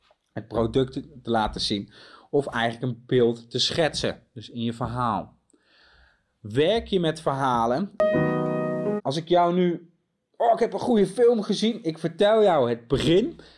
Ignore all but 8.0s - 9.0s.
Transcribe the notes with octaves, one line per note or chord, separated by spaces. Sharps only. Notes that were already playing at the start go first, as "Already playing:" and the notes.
Already playing: D#5
D#3 F#3 B3
G#3